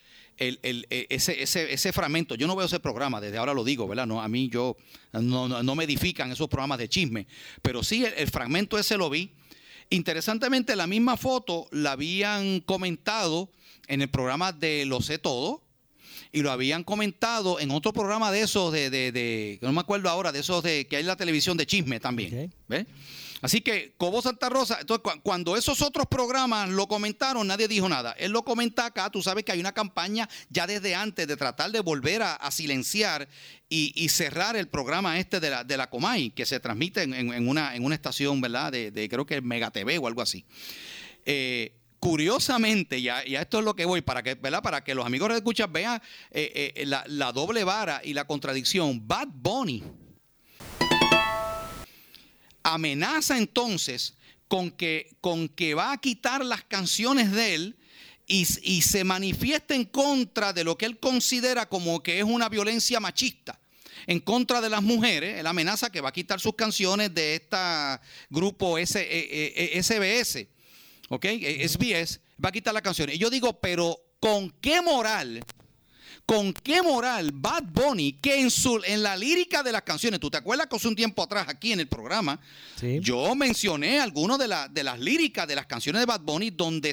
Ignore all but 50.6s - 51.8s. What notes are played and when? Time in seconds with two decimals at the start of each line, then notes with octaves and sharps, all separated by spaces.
50.81 B5
50.91 A5
51.01 C#6
51.12 E5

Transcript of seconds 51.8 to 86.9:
amenaza entonces con que, con que va a quitar las canciones de él y, y se manifiesta en contra de lo que él considera como que es una violencia machista. En contra de las mujeres, él amenaza que va a quitar sus canciones de este grupo S- eh, eh, SBS, ¿ok? Eh, SBS, va a quitar las canciones. Y yo digo, pero ¿con qué moral? ¿Con qué moral Bad Bunny, que en, su, en la lírica de las canciones, tú te acuerdas que hace un tiempo atrás aquí en el programa, yo mencioné algunas de, la- de las líricas de las canciones de Bad Bunny donde